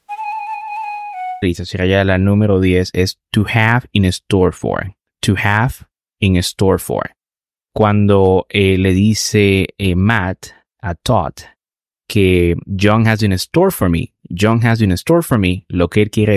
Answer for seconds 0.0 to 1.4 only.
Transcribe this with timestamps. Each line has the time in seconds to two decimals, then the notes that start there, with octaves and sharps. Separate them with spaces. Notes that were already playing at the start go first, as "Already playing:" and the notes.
0.09 G#5
0.17 A5
0.24 G#5
0.32 A5
0.39 G#5
0.47 A5
0.54 G#5
0.61 A5
0.68 G#5
0.77 A5
0.84 G#5
1.13 F#5